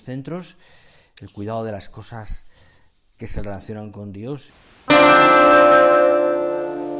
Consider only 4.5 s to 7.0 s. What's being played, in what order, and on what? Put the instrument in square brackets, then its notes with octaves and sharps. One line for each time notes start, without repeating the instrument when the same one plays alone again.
[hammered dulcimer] D3 F3 D#4 [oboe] C4 [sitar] D4 [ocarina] C5